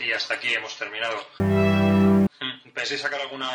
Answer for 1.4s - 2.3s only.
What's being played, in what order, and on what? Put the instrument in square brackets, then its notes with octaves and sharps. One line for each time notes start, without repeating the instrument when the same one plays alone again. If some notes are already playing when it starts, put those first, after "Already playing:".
Already playing: [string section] G2 E3 G3
E5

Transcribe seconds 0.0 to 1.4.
y hasta aquí hemos terminado.